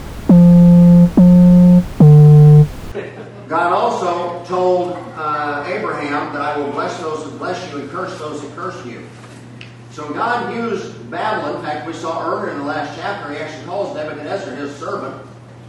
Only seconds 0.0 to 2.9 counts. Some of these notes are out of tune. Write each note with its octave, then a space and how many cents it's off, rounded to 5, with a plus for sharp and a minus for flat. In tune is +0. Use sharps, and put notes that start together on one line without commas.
F3 -5
F3 +35
D3 +30